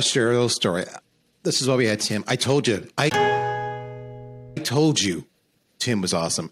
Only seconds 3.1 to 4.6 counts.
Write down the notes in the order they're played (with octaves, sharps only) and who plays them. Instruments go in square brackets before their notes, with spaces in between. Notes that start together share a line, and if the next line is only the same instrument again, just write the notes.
[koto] B2 G#4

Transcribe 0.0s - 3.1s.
to share a little story. This is why we had Tim. I told you, I